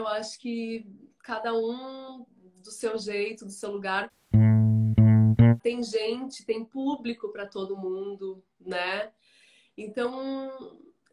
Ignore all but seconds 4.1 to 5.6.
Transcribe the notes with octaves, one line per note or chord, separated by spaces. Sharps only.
A2
A2
A#2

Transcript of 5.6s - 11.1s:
Tem gente, tem público para todo mundo, né? Então,